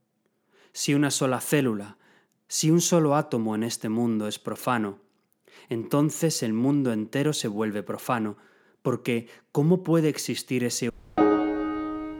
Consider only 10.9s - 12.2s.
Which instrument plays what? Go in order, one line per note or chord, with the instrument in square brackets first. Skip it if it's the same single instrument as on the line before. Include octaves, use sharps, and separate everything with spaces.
[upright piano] D#4 [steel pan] G#4 C#5 F#5